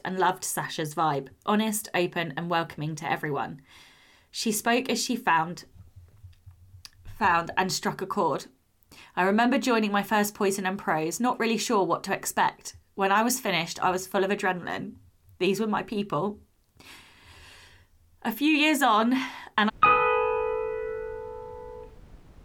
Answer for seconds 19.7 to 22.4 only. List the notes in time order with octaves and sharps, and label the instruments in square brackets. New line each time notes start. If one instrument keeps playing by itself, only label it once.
[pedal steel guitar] A4 B4 G#5 D#6